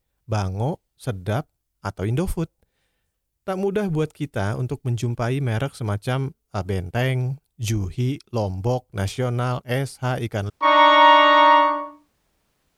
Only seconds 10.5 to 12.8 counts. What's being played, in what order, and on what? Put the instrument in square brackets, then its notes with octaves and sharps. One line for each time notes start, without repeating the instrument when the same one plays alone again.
[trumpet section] D4 D#4 A#5 C#6